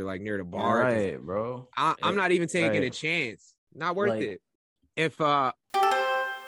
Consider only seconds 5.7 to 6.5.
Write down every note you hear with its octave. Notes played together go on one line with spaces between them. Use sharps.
G4
A4
C5